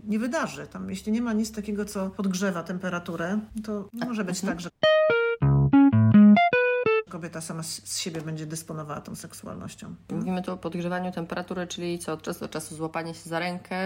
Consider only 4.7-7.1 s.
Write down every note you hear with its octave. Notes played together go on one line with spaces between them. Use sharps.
D#5
A#4
C#2
C#4
A2
G#3
F5
B4
A4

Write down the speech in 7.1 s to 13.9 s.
kobieta sama z, z siebie będzie dysponowała tą seksualnością. Mówimy tu o podgrzewaniu temperatury, czyli co, od czasu do czasu złapanie się za rękę,